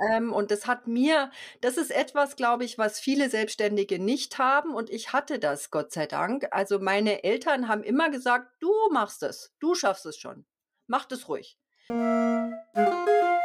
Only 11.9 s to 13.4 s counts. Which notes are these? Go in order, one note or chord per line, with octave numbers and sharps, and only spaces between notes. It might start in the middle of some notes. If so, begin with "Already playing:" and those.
Already playing: A#3
E5
G#3 F5
G4
F4
G#4 F5
F4